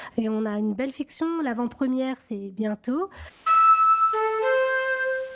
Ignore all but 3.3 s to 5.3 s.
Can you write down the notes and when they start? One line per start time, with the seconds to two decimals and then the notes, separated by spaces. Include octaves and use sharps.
3.46 E6
4.13 A4
4.42 C5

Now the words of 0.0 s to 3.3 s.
et on a une belle fiction. L'avant-première c'est bientôt.